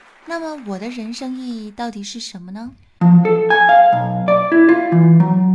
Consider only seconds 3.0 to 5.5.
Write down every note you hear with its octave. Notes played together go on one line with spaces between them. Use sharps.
F3
A4
G#5
F5
B1
D5
E4
F4
E3
F#3